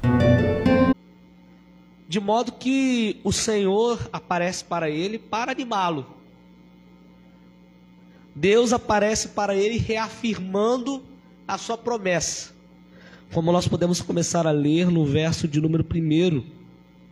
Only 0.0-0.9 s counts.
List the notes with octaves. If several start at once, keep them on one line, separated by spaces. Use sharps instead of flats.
B2
D5
A4
C4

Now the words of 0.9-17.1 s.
De modo que o Senhor aparece para ele para animá-lo. Deus aparece para ele reafirmando a sua promessa. Como nós podemos começar a ler no verso de número 1,